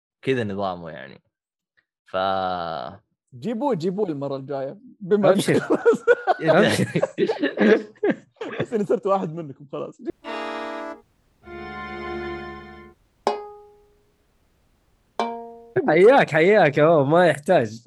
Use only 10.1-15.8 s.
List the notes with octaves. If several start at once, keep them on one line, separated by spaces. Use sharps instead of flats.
A#3 D4 E4 G#4
D2 G#3 F4 F#5 C6 A6
G#4
A#3